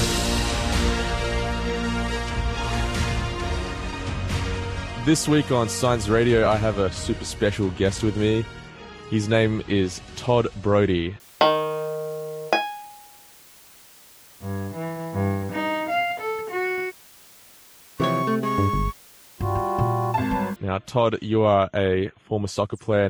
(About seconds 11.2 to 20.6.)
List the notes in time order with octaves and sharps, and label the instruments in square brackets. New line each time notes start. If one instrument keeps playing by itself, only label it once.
[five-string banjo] D#3
G#5
[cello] G2
E3
G2
D#4
F5
A4
F#4
[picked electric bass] C3 [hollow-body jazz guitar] E3 F3 C#5 [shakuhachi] C#6
[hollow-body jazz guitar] A3
[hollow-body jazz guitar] G#3 [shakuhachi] C#6
[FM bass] G2
G1
[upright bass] G2 [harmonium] G3 F4 F#4
[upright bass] D#4
A#2
[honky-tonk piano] G#1 A5
[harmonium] F#3 B4 [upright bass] G3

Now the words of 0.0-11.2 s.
This week on Science Radio, I have a super special guest with me. His name is Todd Brody.